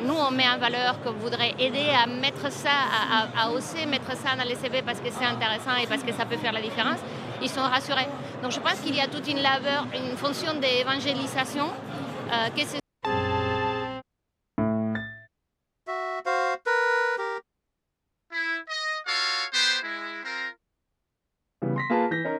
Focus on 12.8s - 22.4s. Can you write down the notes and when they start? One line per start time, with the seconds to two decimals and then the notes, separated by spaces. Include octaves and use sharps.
13.05 A#1 F#2 G3 C4 G#4 A5
14.58 A2
14.95 A6
15.87 F#4 E5
16.26 F#4 C5 F5
16.66 A#4 B4
17.18 G4 A#4
18.31 E4
18.69 D#5
19.07 F4 F#4 A4 C#5 F5
19.53 B3 G4 B4 C5
19.83 G#3 E4
20.24 C4 F4 A#4
21.62 C#3 E3 G3 B3
21.76 C6 A#6 B6
21.90 A#3 F4 G#4 B4 A5
22.11 E3 G6 A#6 B6
22.25 C#4 D#4 A#4